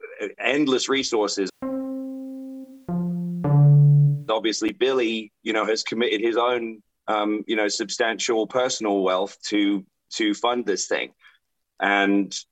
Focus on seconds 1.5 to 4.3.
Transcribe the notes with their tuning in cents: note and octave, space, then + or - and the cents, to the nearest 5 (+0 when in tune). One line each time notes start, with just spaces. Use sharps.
C4 +20
F3 +0
D3 -25